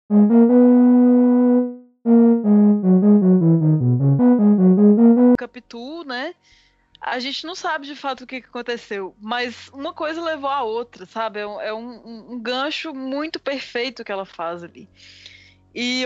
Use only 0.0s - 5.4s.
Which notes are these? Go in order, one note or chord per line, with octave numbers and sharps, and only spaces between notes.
G#3
A#3
B3
A#3
G#3
F#3
G#3
F#3
E3
D#3
B2
C#3
B3
G#3
F#3
G#3
A#3
B3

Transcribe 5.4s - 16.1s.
Capitu, né? A gente não sabe de fato o que aconteceu, mas uma coisa levou a outra, sabe? É, um, é um, um, gancho muito perfeito que ela faz ali. E